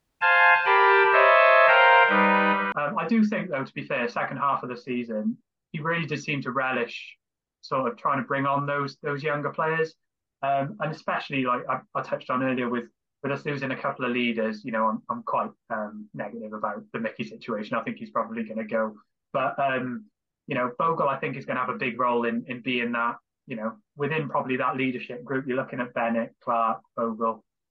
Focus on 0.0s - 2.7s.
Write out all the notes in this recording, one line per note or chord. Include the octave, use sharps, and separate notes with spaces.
C5 F5 G#5 A5
G4 A#4 G5 A5 B5
C5 C#5 D#5 E5 A5
A#4 C5 F5 G5 A#5
G3 D#4 B4